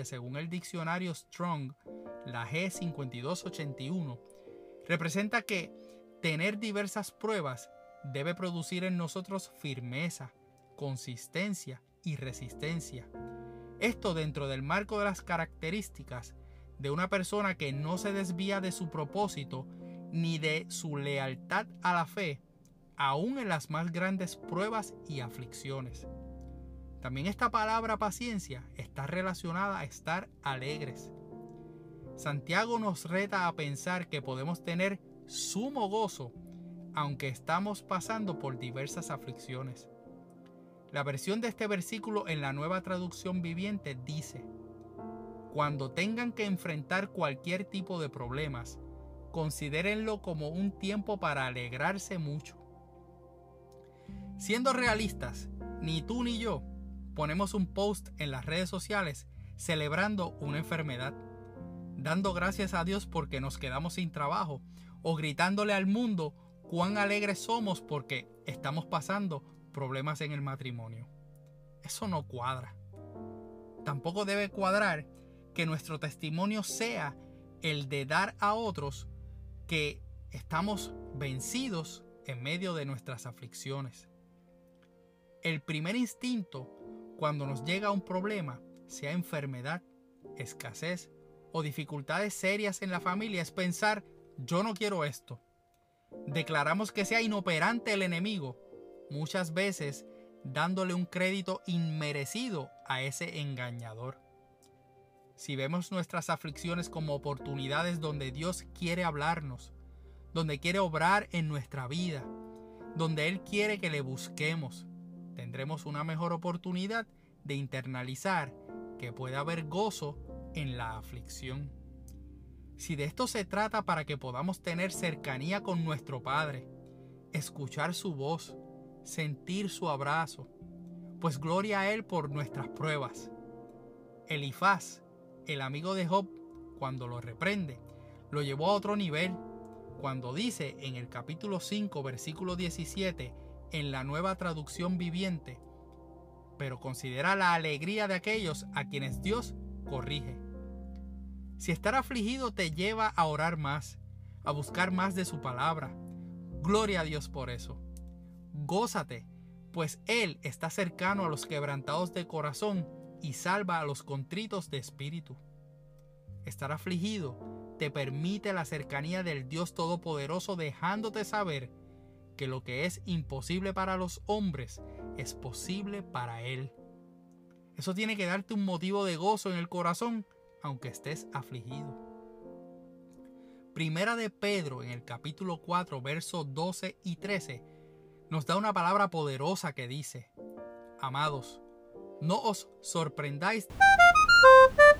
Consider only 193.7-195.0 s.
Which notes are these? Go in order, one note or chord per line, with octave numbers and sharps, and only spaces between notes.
G5
F5
D#6
F6
C5
D5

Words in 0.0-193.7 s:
según el diccionario Strong, la G5281, representa que Tener diversas pruebas debe producir en nosotros firmeza, consistencia y resistencia. Esto dentro del marco de las características de una persona que no se desvía de su propósito ni de su lealtad a la fe, aun en las más grandes pruebas y aflicciones. También esta palabra paciencia está relacionada a estar alegres. Santiago nos reta a pensar que podemos tener sumo gozo, aunque estamos pasando por diversas aflicciones. La versión de este versículo en la nueva traducción viviente dice, cuando tengan que enfrentar cualquier tipo de problemas, considérenlo como un tiempo para alegrarse mucho. Siendo realistas, ni tú ni yo ponemos un post en las redes sociales celebrando una enfermedad, dando gracias a Dios porque nos quedamos sin trabajo o gritándole al mundo cuán alegres somos porque estamos pasando problemas en el matrimonio. Eso no cuadra. Tampoco debe cuadrar que nuestro testimonio sea el de dar a otros que estamos vencidos en medio de nuestras aflicciones. El primer instinto cuando nos llega un problema, sea enfermedad, escasez o dificultades serias en la familia, es pensar yo no quiero esto. Declaramos que sea inoperante el enemigo, muchas veces dándole un crédito inmerecido a ese engañador. Si vemos nuestras aflicciones como oportunidades donde Dios quiere hablarnos, donde quiere obrar en nuestra vida, donde Él quiere que le busquemos, tendremos una mejor oportunidad de internalizar que puede haber gozo en la aflicción. Si de esto se trata para que podamos tener cercanía con nuestro Padre, escuchar su voz, sentir su abrazo, pues gloria a Él por nuestras pruebas. Elifaz, el amigo de Job, cuando lo reprende, lo llevó a otro nivel, cuando dice en el capítulo 5, versículo 17, en la nueva traducción viviente, pero considera la alegría de aquellos a quienes Dios corrige. Si estar afligido te lleva a orar más, a buscar más de su palabra, gloria a Dios por eso. Gózate, pues Él está cercano a los quebrantados de corazón y salva a los contritos de espíritu. Estar afligido te permite la cercanía del Dios Todopoderoso dejándote saber que lo que es imposible para los hombres es posible para Él. Eso tiene que darte un motivo de gozo en el corazón, aunque estés afligido. Primera de Pedro en el capítulo 4, versos 12 y 13, nos da una palabra poderosa que dice, Amados, no os sorprendáis